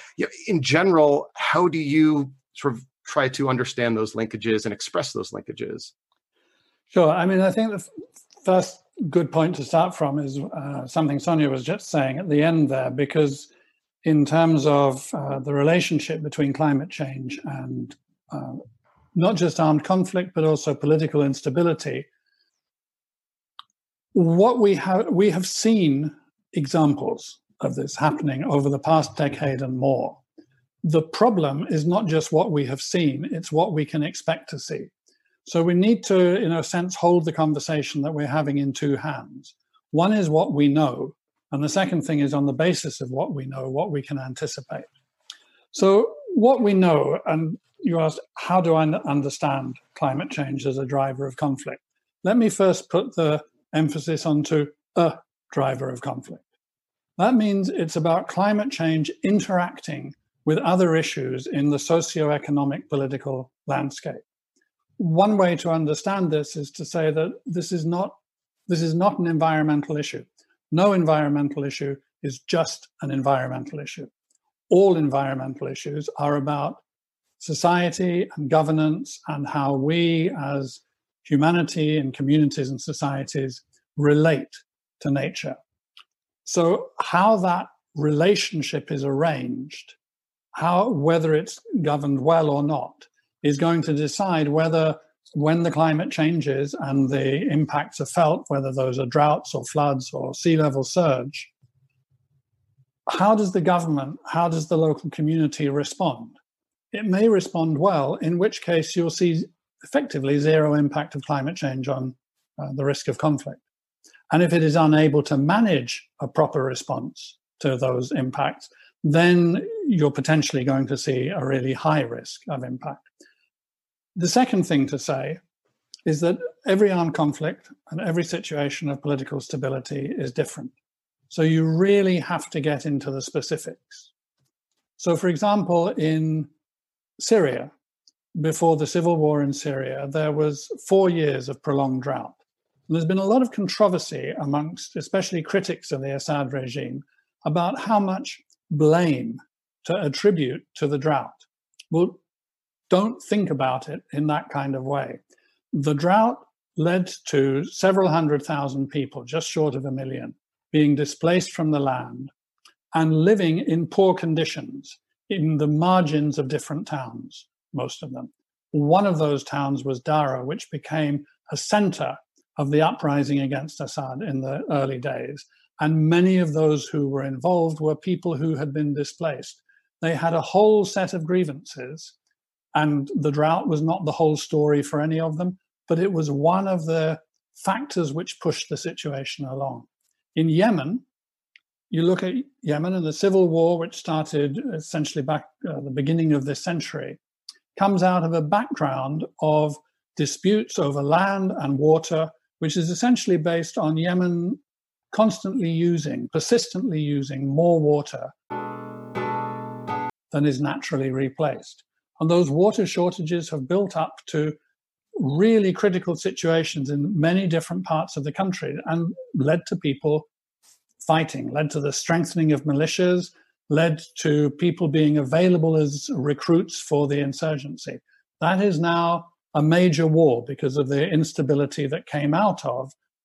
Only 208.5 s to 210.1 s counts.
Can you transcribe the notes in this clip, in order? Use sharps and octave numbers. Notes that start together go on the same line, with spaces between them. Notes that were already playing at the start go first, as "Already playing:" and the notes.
Already playing: B2 G#3 D4 A4
B2 G#3 D4 A4
B3 D4 G#4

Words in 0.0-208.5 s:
you know, in general, how do you sort of try to understand those linkages and express those linkages? Sure. I mean, I think the first good point to start from is uh, something Sonia was just saying at the end there, because in terms of uh, the relationship between climate change and uh, not just armed conflict, but also political instability, what we have we have seen examples of this happening over the past decade and more. The problem is not just what we have seen; it's what we can expect to see. So we need to, in a sense, hold the conversation that we're having in two hands. One is what we know, and the second thing is on the basis of what we know, what we can anticipate. So, what we know, and you asked, how do I understand climate change as a driver of conflict? Let me first put the emphasis onto a driver of conflict. That means it's about climate change interacting with other issues in the socio-economic political landscape one way to understand this is to say that this is not this is not an environmental issue. No environmental issue is just an environmental issue. All environmental issues are about society and governance and how we as humanity and communities and societies relate to nature. So how that relationship is arranged, how whether it's governed well or not, is going to decide whether when the climate changes and the impacts are felt, whether those are droughts or floods or sea level surge, how does the government, how does the local community respond? It may respond well, in which case you'll see effectively zero impact of climate change on uh, the risk of conflict. And if it is unable to manage a proper response to those impacts, then you're potentially going to see a really high risk of impact. The second thing to say is that every armed conflict and every situation of political stability is different. So you really have to get into the specifics. So, for example, in Syria, before the civil war in Syria, there was four years of prolonged drought. And there's been a lot of controversy amongst, especially critics of the Assad regime, about how much blame to attribute to the drought. Well, don't think about it in that kind of way. The drought led to several hundred thousand people, just short of a million, being displaced from the land and living in poor conditions in the margins of different towns, most of them. One of those towns was Dara, which became a center of the uprising against Assad in the early days. And many of those who were involved were people who had been displaced. They had a whole set of grievances, and the drought was not the whole story for any of them, but it was one of the factors which pushed the situation along. In Yemen, you look at Yemen and the civil war, which started essentially back uh, the beginning of this century, comes out of a background of disputes over land and water, which is essentially based on Yemen constantly using, persistently using more water